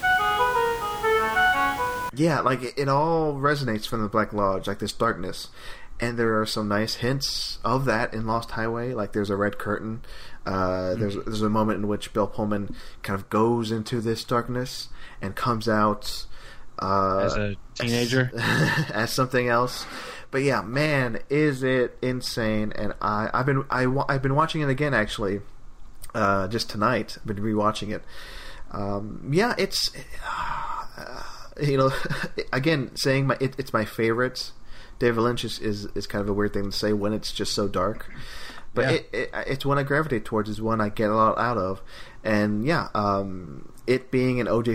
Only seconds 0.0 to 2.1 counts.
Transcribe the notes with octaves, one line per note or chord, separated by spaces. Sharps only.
F#5
G#4
B4
A#4
G#4
A4
A3
F#5
C#4
B4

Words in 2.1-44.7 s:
yeah, like it, it all resonates from the Black Lodge, like this darkness. And there are some nice hints of that in Lost Highway. Like there's a red curtain. Uh, There's there's a moment in which Bill Pullman kind of goes into this darkness and comes out uh, As a teenager. as something else. But yeah, man, is it insane? And I I've been I, I've been watching it again actually, uh, just tonight. I've been rewatching it. Um, yeah, it's you know, again, saying my it, it's my favorite. David Lynch is, is is kind of a weird thing to say when it's just so dark, but Yeah. it, it it's one I gravitate towards. Is one I get a lot out of, and yeah, um, it being an O.J.